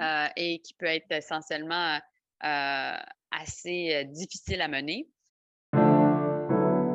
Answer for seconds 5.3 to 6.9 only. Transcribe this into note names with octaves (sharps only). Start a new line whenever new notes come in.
D3 F3 A3 D4
D3 F#3 B3 E4 A4